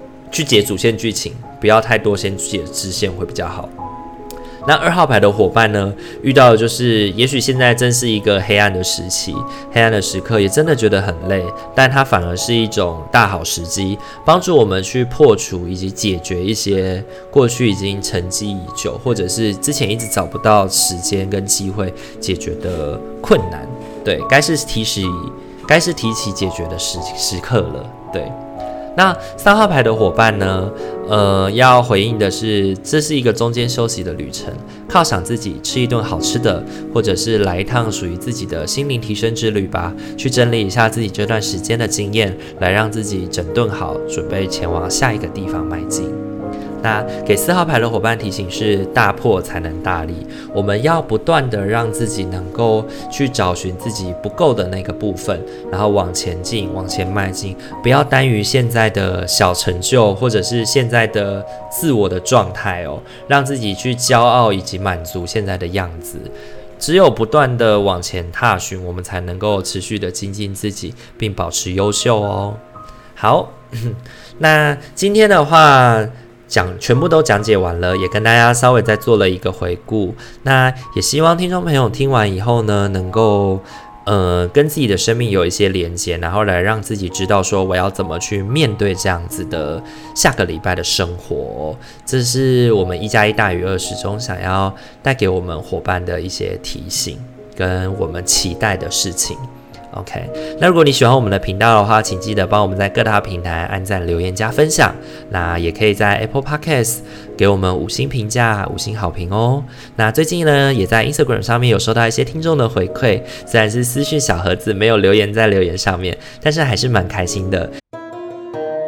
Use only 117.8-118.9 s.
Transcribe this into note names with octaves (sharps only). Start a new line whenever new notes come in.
E4
F4
F4
D#3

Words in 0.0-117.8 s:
去解主线剧情，不要太多先解支线会比较好。那二号牌的伙伴呢，遇到的就是，也许现在正是一个黑暗的时期，黑暗的时刻，也真的觉得很累，但它反而是一种大好时机，帮助我们去破除以及解决一些过去已经沉积已久，或者是之前一直找不到时间跟机会解决的困难。对，该是提起，该是提起解决的时时刻了。对。那三号牌的伙伴呢？呃，要回应的是，这是一个中间休息的旅程，犒赏自己，吃一顿好吃的，或者是来一趟属于自己的心灵提升之旅吧。去整理一下自己这段时间的经验，来让自己整顿好，准备前往下一个地方迈进。那给四号牌的伙伴提醒是：大破才能大立。我们要不断的让自己能够去找寻自己不够的那个部分，然后往前进，往前迈进。不要耽于现在的小成就，或者是现在的自我的状态哦，让自己去骄傲以及满足现在的样子。只有不断的往前踏寻，我们才能够持续的精进自己，并保持优秀哦。好，那今天的话。讲全部都讲解完了，也跟大家稍微再做了一个回顾。那也希望听众朋友听完以后呢，能够呃跟自己的生命有一些连接，然后来让自己知道说我要怎么去面对这样子的下个礼拜的生活。这是我们一加一大于二始终想要带给我们伙伴的一些提醒，跟我们期待的事情。OK，那如果你喜欢我们的频道的话，请记得帮我们在各大平台按赞、留言、加分享。那也可以在 Apple Podcast 给我们五星评价、五星好评哦。那最近呢，也在 Instagram 上面有收到一些听众的回馈，虽然是私讯小盒子，没有留言在留言上面，但是还是蛮开心的。